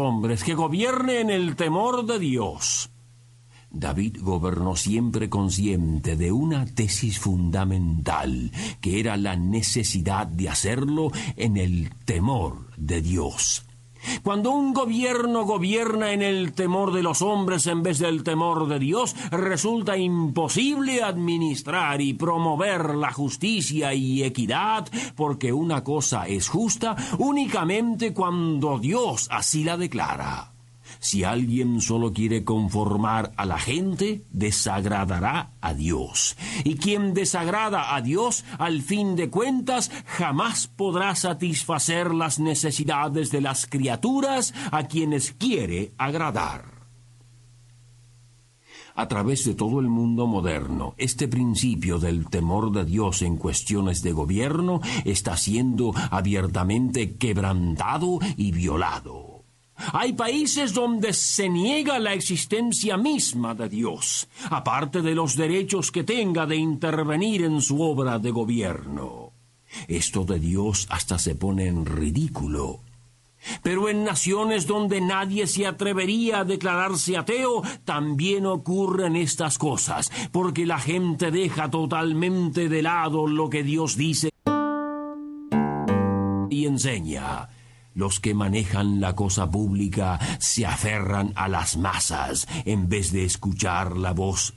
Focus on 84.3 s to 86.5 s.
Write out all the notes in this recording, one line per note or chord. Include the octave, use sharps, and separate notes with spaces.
D4
D2
G2